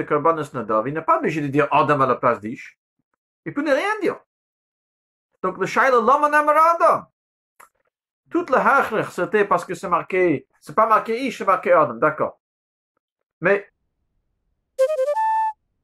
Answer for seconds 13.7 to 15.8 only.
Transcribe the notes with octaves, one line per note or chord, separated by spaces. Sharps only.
C5
D#5
C5
D5
A5